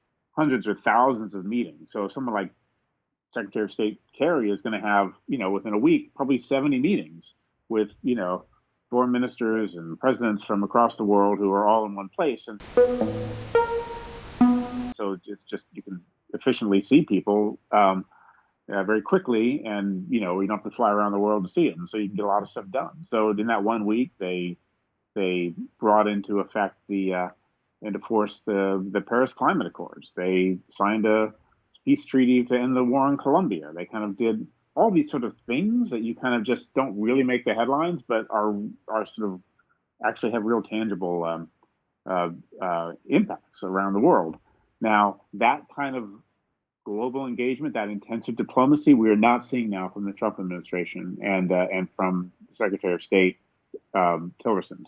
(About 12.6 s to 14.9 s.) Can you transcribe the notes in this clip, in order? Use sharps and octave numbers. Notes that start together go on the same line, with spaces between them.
B3
A2
A#4
B3